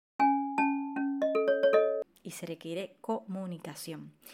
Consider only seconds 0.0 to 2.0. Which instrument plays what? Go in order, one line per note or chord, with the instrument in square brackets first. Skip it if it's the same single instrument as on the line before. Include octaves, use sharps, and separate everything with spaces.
[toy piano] C#4 G#5
C#4 A5
C#4
D#5
A4
C#5
C#5
A4 D#5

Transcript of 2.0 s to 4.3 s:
y se requiere comunicación.